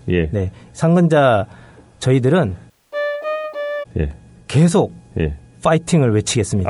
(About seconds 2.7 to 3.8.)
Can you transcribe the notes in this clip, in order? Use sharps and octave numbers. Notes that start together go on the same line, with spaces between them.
D5
D#5
D5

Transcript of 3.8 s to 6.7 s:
예. 계속 예. 파이팅을 외치겠습니다.